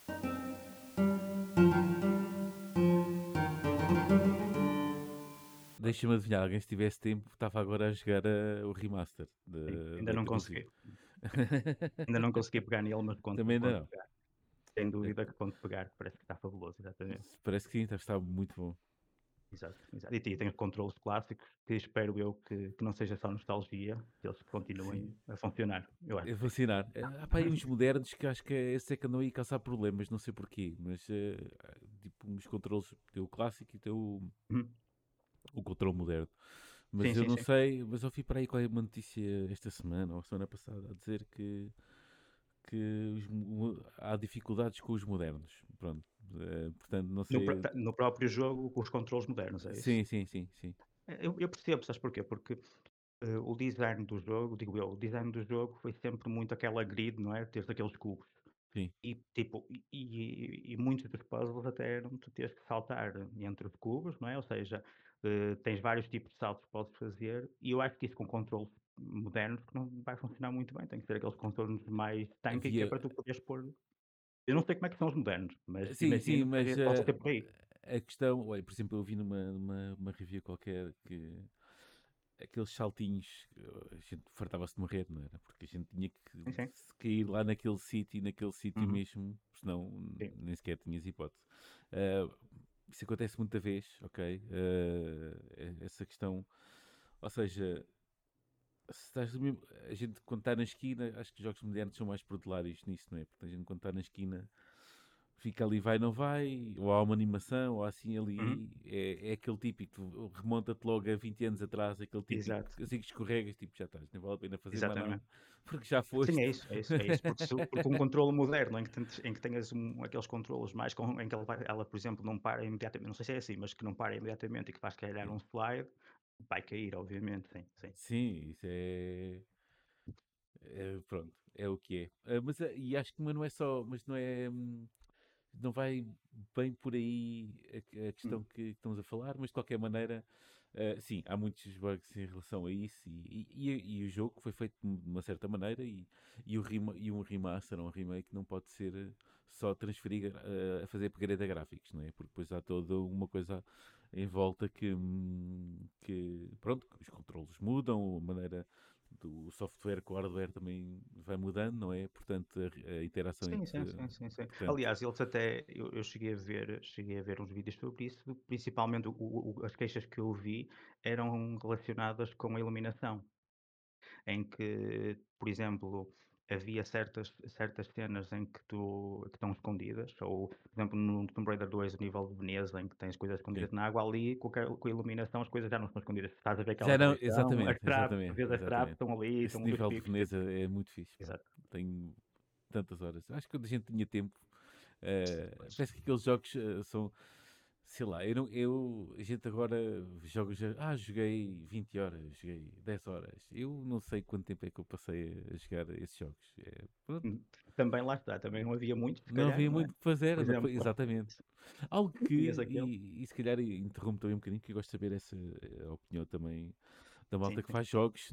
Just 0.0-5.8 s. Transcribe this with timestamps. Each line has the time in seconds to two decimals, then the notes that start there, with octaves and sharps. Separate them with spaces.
0.08 D#4
0.23 C4
0.97 G3
1.57 F3
1.71 D#3
2.02 G3
2.76 F3
3.35 D#3
3.64 D3
3.79 D#3
3.89 F3
3.95 D#3
4.09 G3
4.24 G3
4.39 G#3
4.54 D3